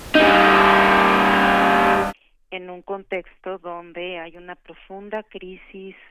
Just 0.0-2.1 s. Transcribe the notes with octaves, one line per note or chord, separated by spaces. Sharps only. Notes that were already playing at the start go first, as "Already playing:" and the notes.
G3 D#4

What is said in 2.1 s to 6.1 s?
en un contexto donde hay una profunda crisis